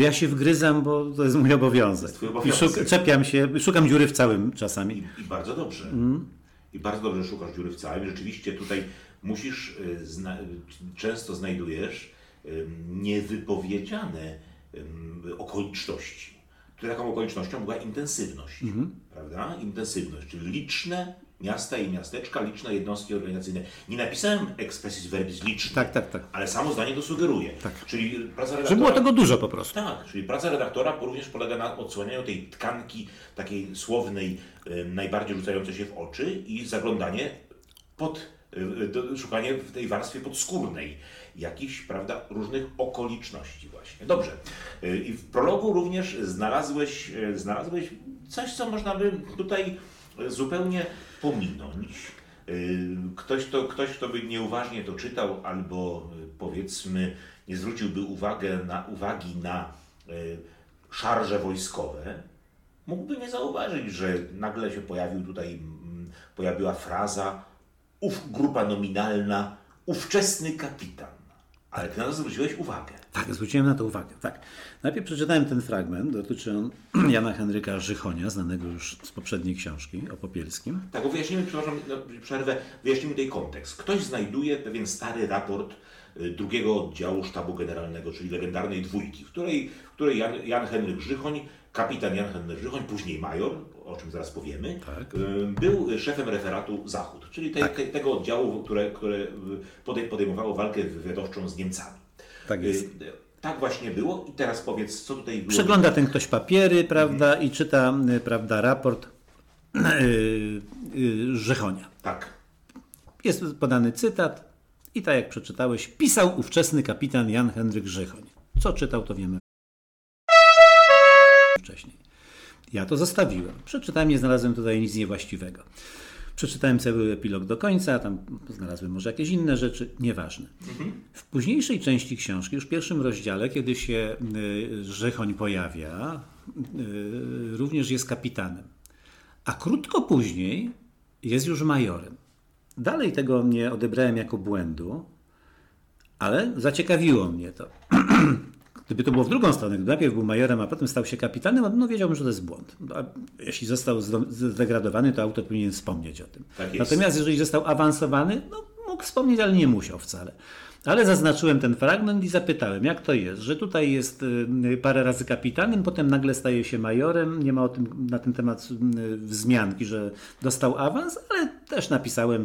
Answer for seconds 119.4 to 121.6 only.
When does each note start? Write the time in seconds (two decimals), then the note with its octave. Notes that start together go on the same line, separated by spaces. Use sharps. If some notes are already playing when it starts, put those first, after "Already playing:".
120.29 E5
120.58 E5
120.89 C#5